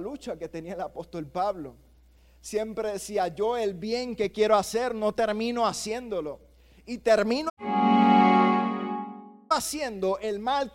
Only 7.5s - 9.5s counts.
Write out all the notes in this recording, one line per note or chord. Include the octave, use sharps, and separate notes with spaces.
G3 G#3 A#3 C#4 F#4 G#4